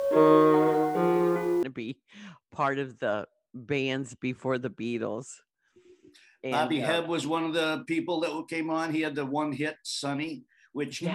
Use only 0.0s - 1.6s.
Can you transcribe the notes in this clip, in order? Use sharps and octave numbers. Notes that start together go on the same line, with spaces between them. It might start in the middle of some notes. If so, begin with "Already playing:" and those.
Already playing: C#5
D#3 F#4
F#4
F#5
F#5
F3 G#4
G#4
F4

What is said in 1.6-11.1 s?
to be part of the bands before the Beatles. And, Bobby uh, Hebb was one of the people that came on. He had the one hit, Sunny, which Yes.